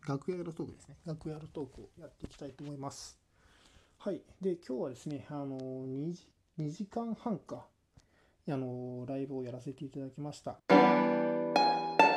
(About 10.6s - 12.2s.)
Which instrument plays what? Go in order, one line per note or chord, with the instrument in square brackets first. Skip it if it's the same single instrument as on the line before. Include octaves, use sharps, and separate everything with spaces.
[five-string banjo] E3 G3 B3 D4
G#5
A5